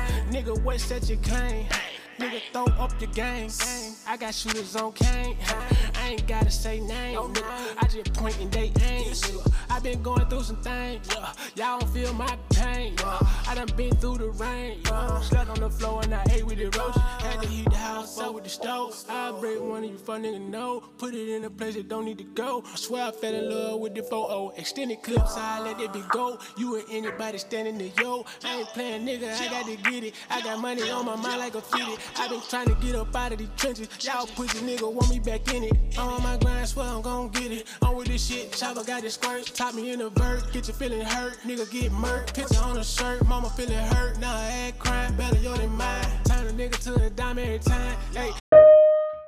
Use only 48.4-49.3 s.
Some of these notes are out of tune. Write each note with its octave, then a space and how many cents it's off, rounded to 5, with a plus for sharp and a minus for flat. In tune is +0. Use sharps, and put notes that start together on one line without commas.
D#5 -20